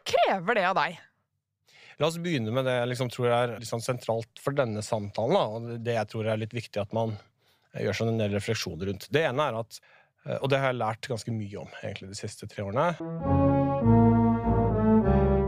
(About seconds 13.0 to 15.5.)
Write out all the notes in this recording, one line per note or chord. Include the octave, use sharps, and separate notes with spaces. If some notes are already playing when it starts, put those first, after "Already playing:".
Already playing: E3
F1 F2 C#3 C#4
A1 A2 A#3
A1 G2
A3
C#2 C#3 G3